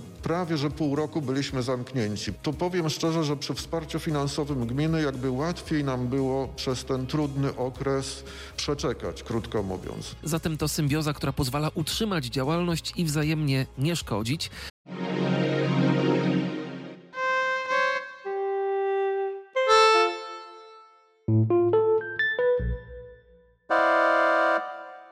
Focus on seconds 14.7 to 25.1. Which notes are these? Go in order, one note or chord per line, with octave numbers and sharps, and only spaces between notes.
C#3 F3 F#3 C4 D#4 A#4
C5
C5 C#5
G4
C5
A4
F4
A2
F4
A4
G6
A6
B4
A#1
E4 C5 D5 D#5 F5 F#5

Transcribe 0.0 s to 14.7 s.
prawie że pół roku byliśmy zamknięci. To powiem szczerze, że przy wsparciu finansowym gminy jakby łatwiej nam było przez ten trudny okres przeczekać, krótko mówiąc. Zatem to symbioza, która pozwala utrzymać działalność i wzajemnie nie szkodzić.